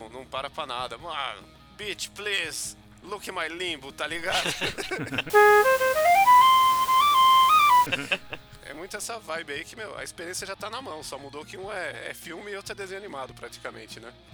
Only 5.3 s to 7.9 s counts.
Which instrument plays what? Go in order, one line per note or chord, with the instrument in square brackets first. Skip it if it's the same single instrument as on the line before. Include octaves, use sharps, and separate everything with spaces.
[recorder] G#4
C5
C5
D#5
F5
G5
B5
C6
C6
D6
C6
D#6
D6
B5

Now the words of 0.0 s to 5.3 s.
Não para pra nada. Mano, bitch, please. Look my limbo, tá ligado?